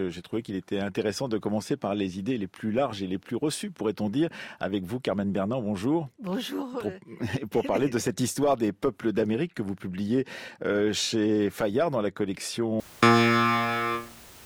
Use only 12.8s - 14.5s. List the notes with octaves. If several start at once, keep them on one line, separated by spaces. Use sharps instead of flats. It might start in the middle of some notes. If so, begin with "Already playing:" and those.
A#2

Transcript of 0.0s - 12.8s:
J'ai trouvé qu'il était intéressant de commencer par les idées les plus larges et les plus reçues, pourrait-on dire, avec vous, Carmen Bernard. Bonjour. Bonjour. Pour, pour parler de cette histoire des peuples d'Amérique que vous publiez chez Fayard dans la collection